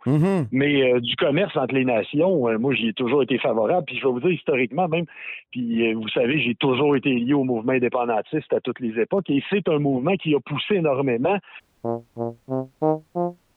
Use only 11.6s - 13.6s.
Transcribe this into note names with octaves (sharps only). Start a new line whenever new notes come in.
A#2
A#2
C3
D#3
F3